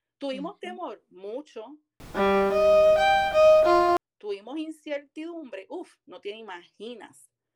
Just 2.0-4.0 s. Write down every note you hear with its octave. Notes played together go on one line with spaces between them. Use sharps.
G3
D#5
G5
D#5
F4